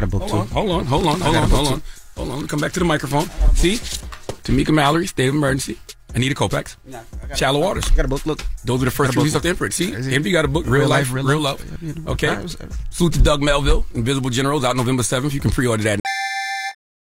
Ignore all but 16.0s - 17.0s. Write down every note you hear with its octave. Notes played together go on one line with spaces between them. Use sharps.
G5 A6 C7